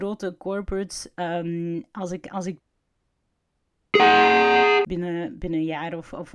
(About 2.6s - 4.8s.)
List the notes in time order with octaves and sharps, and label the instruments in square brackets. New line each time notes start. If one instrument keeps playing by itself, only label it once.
[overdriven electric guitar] G#4 F#5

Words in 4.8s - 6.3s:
binnen, binnen een jaar of, of,